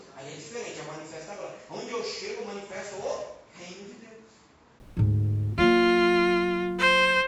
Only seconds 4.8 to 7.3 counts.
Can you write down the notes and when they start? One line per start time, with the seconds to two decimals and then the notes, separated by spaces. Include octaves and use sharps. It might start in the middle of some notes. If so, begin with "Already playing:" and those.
4.97 D2 G#2
5.58 F#3 A#3 F4
6.79 C5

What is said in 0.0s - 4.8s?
Aí é diferente, é manifesta agora. Onde eu chego, eu manifesto o reino de Deus.